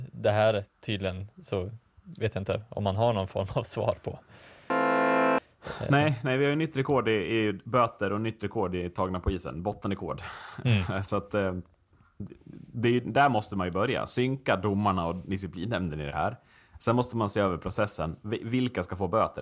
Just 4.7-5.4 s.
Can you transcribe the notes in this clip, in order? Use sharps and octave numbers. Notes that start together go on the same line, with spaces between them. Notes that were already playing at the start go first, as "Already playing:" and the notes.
Already playing: E3 A3 C4 F4